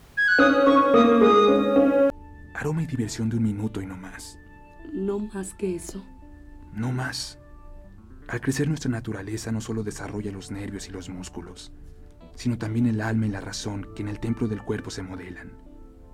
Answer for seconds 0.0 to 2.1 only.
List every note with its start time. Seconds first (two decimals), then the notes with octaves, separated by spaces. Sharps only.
0.17 G#6
0.28 F#6
0.39 C#4 D#6
0.66 C#4 C#6
0.94 A#3 D#6
1.21 G#3 D#6
1.48 C#4
1.76 C#4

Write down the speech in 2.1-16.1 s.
aroma y diversión de un minuto y no más. ¿No más que eso? No más. Al crecer nuestra naturaleza no solo desarrolla los nervios y los músculos, sino también el alma y la razón que en el templo del cuerpo se modelan.